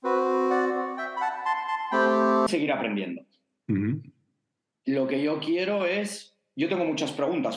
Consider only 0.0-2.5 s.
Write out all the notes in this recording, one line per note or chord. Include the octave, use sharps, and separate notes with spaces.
C4 F#4 B4
D5 F#5
E5 G5
B5
F#5 A5
A5 C6
A5 C6
A3 C4 G4 G5 B5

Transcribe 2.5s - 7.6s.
seguir aprendiendo. Lo que yo quiero es. Yo tengo muchas preguntas